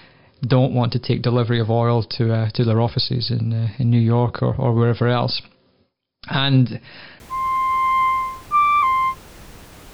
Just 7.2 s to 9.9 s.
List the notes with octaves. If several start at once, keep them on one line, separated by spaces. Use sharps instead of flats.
C6
D6
C6